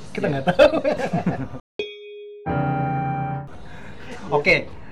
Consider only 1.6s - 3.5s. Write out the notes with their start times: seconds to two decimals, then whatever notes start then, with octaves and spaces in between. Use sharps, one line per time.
1.79 G#4
2.46 F1 E2 C#3 G5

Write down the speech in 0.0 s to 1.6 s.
Kita Iya. nggak tahu.